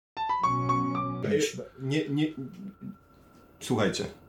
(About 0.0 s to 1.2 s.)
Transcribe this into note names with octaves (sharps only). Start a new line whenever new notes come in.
A5
B5
B2 F#3 C#4 C#6
C#6
D6